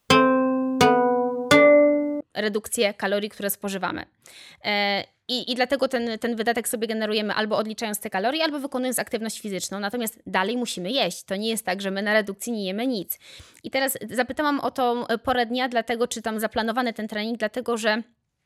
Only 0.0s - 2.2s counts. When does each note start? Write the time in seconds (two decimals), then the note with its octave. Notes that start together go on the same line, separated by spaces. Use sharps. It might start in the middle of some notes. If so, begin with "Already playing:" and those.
0.10 C4
0.81 B3
1.51 D4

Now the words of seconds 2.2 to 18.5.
redukcję kalorii, które spożywamy. E, i, I dlatego ten, ten wydatek sobie generujemy albo odliczając te kalorie, albo wykonując aktywność fizyczną. Natomiast dalej musimy jeść. To nie jest tak, że my na redukcji nie jemy nic. I teraz zapytałam o tą porę dnia, dlatego czy tam zaplanowany ten trening, dlatego że